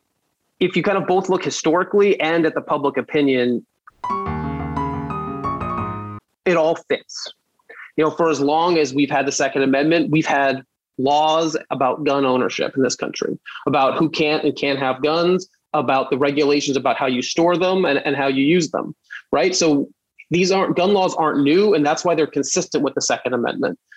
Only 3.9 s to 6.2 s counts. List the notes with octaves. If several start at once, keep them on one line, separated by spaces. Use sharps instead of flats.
B5
G3 C#6
D#2
C#3
D#2
C#3 B5
D#2
G3 D#6
C#3
A#1 C#6
A#1 D#6
C#6
G#2 D#6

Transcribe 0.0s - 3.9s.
if you kind of both look historically and at the public opinion,